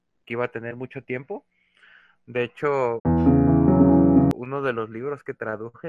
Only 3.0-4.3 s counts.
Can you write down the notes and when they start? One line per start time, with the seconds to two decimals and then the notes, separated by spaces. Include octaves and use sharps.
3.05 E2
3.26 C#3
3.47 E3
3.68 F#3
3.80 C#3
3.89 E3
4.16 C#3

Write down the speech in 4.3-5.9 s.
uno de los libros que traduje,